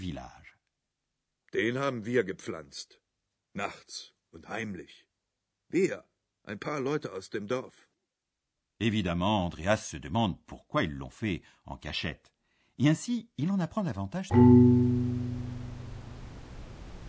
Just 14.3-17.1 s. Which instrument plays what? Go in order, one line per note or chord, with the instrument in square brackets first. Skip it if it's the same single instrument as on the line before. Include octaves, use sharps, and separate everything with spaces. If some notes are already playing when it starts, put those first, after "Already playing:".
[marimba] G2 B2 B3 F#4